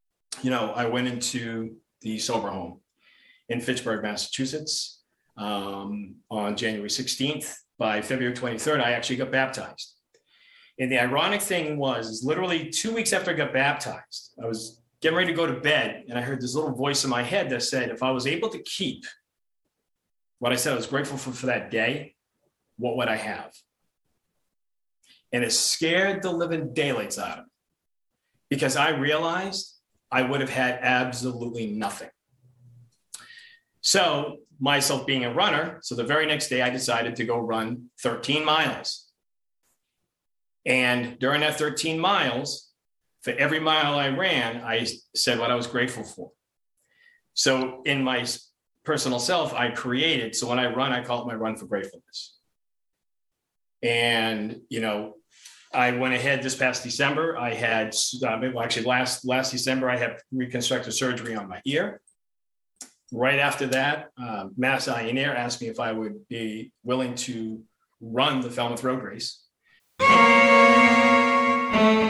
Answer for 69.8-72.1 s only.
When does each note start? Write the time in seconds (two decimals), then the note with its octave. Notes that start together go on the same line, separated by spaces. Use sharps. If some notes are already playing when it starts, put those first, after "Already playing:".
70.03 A#3 B3 C#5
71.72 A3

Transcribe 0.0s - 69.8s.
you know, I went into the sober home in Fitchburg, Massachusetts um, on January 16th. By February 23rd, I actually got baptized. And the ironic thing was, literally two weeks after I got baptized, I was getting ready to go to bed, and I heard this little voice in my head that said, if I was able to keep what I said I was grateful for for that day, what would I have? And it scared the living daylights out of me because I realized I would have had absolutely nothing. So, myself being a runner, so the very next day I decided to go run 13 miles. And during that 13 miles, for every mile I ran, I said what I was grateful for. So, in my personal self, I created, so when I run, I call it my run for gratefulness. And, you know, I went ahead this past December. I had, uh, well, actually, last last December, I had reconstructive surgery on my ear. Right after that, uh, Mass Eye Ear asked me if I would be willing to run the Falmouth Road Race.